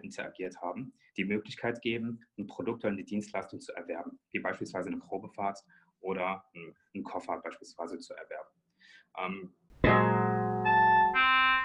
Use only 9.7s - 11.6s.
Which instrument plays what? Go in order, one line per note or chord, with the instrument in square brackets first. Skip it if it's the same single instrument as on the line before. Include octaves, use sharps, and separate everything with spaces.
[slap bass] A#2 [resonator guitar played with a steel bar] F#3 G#3 C5
[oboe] A5
C4